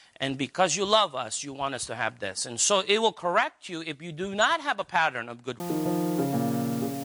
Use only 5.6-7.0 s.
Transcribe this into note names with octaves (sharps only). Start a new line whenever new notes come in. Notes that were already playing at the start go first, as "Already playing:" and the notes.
Already playing: F3
D#3
F3
C#3
A#2
C#3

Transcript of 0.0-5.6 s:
And because you love us, you want us to have this. And so it will correct you if you do not have a pattern of good